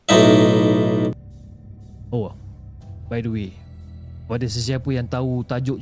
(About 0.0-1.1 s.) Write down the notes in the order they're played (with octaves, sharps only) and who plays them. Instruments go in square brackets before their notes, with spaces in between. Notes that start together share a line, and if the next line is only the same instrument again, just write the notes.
[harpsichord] B1 A2 D#4 E5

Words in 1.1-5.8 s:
Oh By the way Pada sesiapa yang tahu tajuk